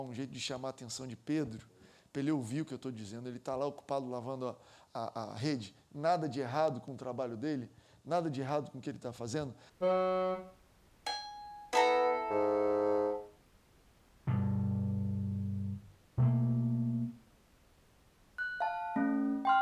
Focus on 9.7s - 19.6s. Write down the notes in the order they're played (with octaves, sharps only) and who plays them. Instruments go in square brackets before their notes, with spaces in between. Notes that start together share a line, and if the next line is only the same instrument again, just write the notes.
[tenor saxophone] F#3
[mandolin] G#5
[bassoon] B3 [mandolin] E4 A4 A#5
[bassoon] G#2
[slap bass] G2 B2 D3
B2 A3 A#3
[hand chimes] F#6
F5 A5
A3 C#4
G5 C6 F6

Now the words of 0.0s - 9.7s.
um jeito de chamar a atenção de Pedro, para ele ouvir o que eu estou dizendo. Ele está lá ocupado lavando a, a, a rede, nada de errado com o trabalho dele, nada de errado com o que ele está fazendo,